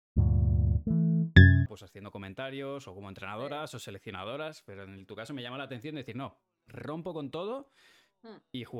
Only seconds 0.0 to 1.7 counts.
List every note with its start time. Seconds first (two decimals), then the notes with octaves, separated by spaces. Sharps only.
0.17 D2 G2 A#2
0.87 E3 A3
1.36 F#2 C3 C#4 G#6 A6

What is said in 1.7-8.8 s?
pues haciendo comentarios o como entrenadoras o seleccionadoras, pero en tu caso me llama la atención decir, no, rompo con todo hmm. y,